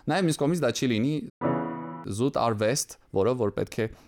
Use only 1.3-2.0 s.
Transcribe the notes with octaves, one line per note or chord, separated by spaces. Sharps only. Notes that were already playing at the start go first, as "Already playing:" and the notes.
C#3 E3 B3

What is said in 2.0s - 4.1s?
զուտ արվեստ, որով որ պետք է